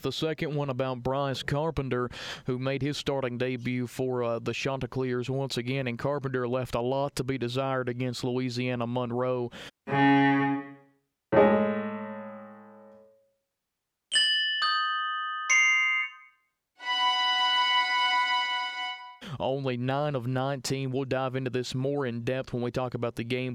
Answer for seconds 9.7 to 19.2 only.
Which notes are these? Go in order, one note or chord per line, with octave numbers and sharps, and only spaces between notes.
C#3
A2 G#3
A6 F#7 G7
D#6 G6
C6 C7 C#7 F7
F#5 B5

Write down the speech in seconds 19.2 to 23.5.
Only 9 of 19. We'll dive into this more in depth when we talk about the game.